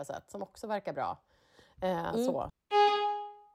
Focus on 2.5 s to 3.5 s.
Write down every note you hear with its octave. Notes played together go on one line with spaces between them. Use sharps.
G#4